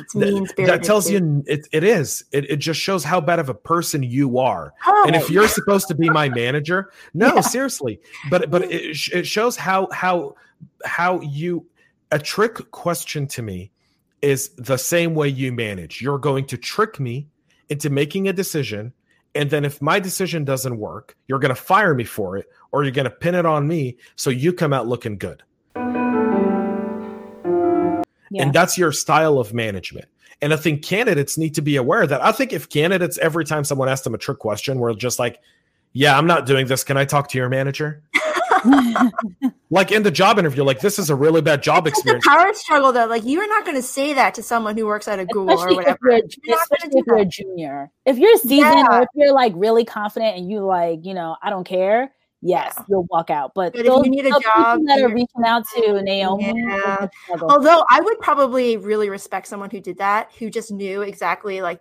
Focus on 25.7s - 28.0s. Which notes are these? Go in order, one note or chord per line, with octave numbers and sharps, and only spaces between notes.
B3 B4
B3 B4
A3 A4
G3 G4
F3 F4
E4
E4
F3 F4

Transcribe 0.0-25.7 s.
It's that, that tells you it, it is it, it just shows how bad of a person you are Oh. and if oh! you're supposed to be my manager no Yeah. seriously but but mm. it, it shows how how how you a trick question to me is the same way you manage you're going to trick me into making a decision and then if my decision doesn't work you're going to fire me for it or you're going to pin it on me so you come out looking good.